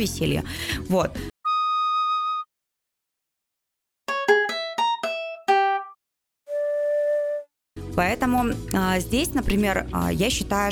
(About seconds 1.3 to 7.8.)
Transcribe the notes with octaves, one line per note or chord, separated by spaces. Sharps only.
D#6
C#5
G#4
E5
A#5
E5
G4
D5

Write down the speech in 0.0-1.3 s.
веселье, вот,